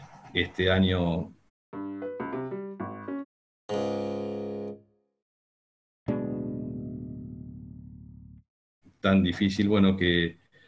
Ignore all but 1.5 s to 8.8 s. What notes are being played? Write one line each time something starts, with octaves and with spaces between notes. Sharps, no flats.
G2
B4
C#2
C3
G3
G#1
C#4
C#2 G#2
D1 B2 G#3 D4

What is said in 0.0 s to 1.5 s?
este año